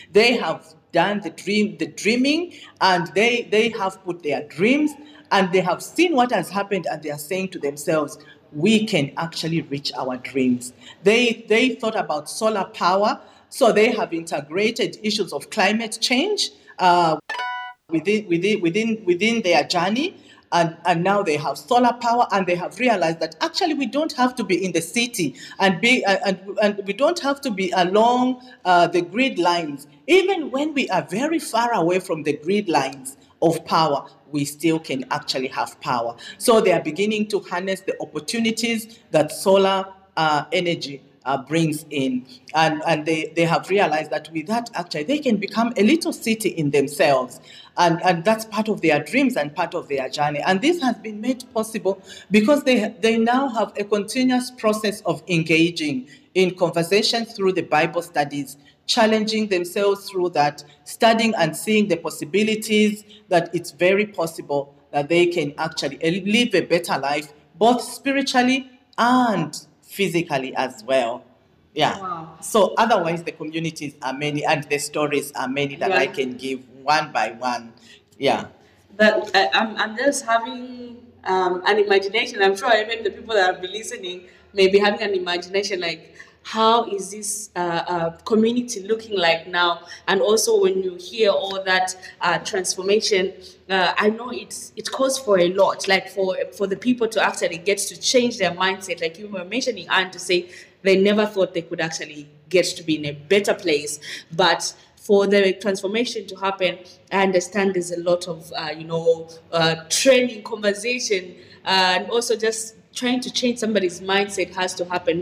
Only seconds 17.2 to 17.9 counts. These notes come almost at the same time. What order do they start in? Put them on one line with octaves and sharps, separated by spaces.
A5 B5 F#5